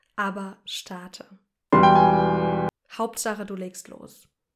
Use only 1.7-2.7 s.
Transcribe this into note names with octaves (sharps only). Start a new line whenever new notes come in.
E1 E2 E3 G3 C6
G5
G#5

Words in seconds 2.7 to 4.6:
Hauptsache, du legst los.